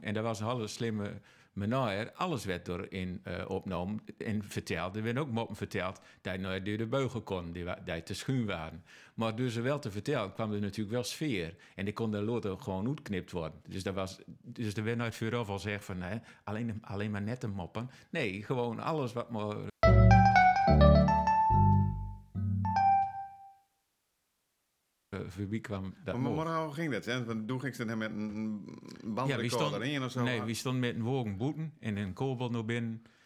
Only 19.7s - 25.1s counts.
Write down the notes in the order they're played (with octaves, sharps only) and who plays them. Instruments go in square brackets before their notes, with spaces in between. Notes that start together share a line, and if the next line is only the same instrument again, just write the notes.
[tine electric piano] B1 A2 F#3 E5
G5
G5
F#5
G5
D2 D3 F#3 A3 E5
D5
E5
A5
A5
G1 G2 D3 G3
G2 F#3 A3
A5
G5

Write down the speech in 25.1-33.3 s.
voorbij kwam. Dat Maar, maar hoe ging dat? Hè? Want toen ging ze dan met een bandrecorder stond, in of zo. nee, wie stond met een wogen boeten en een koolbal naar binnen.